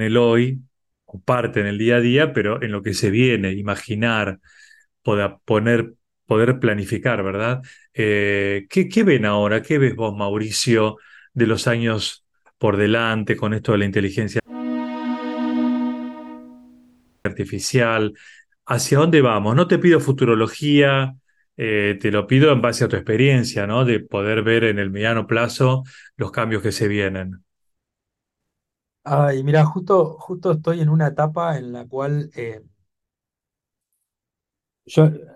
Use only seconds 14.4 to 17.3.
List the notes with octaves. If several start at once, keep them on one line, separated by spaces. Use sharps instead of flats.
B3 D#4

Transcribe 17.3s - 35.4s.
artificial? ¿Hacia dónde vamos? No te pido futurología, eh, te lo pido en base a tu experiencia, ¿no? De poder ver en el mediano plazo los cambios que se vienen. Ay, mira, justo, justo estoy en una etapa en la cual eh, yo,